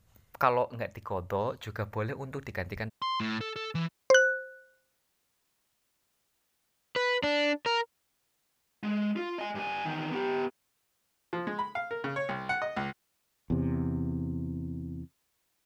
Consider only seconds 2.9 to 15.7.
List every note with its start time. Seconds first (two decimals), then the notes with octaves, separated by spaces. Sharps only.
3.02 C6
3.20 A2
3.41 A4
3.56 A4
3.75 E3
4.10 C5 F#6
6.96 B4
7.23 D4
7.66 A#4
8.83 G#3
9.16 F4
9.38 D#5 G#5
9.55 G2 G#5
9.85 E2 D#3
10.11 B3 G4
11.33 F3
11.47 G#3
11.59 B5
11.75 F5
11.91 A#4
12.04 C#3
12.16 C#5
12.29 C2
12.49 F#5
12.62 D#5
12.77 C#2
13.50 E2 C3